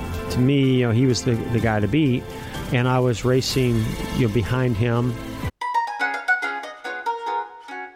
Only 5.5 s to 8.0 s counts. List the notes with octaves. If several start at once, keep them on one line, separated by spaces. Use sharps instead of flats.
B5
A#5
G#5
C#4 F4 G#4 F#5
F5
F#5
C#4 F4 G#4 F5
D#5
B3 F4 G#4 C#5
A#4
B3 F4 G#4
C#4 F#4